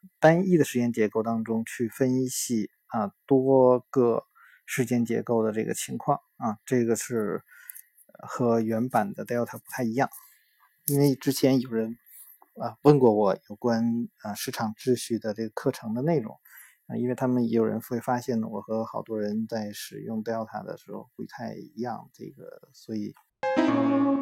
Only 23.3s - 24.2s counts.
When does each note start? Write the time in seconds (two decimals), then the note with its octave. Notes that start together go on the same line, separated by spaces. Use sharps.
23.43 C5 G#5
23.57 C4 D#4 E4
23.68 A#2 C#4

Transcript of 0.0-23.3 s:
单一的时间结构当中去分析啊多个时间结构的这个情况啊，这个是 和原版的 Delta 不太一样，因为之前有人啊问过我有关啊市场秩序的这个课程的内容 啊，因为他们也有人会发现，我和好多人在使用 Delta 的时候不太一样，这个所以